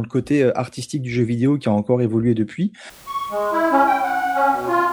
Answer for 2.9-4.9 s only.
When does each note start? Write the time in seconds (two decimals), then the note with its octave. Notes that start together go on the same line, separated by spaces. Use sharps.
3.07 C#6
3.31 G#3
3.52 E4
3.71 C#4
3.87 G5
4.04 F#5
4.34 C#4
4.51 B2
4.68 F4